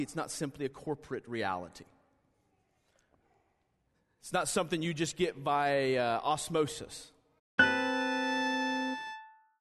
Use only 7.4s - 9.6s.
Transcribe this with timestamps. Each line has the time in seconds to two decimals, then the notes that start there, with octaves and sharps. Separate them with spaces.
7.59 C4 B4 A5 F#6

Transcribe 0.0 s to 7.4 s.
It's not simply a corporate reality. It's not something you just get by uh, osmosis,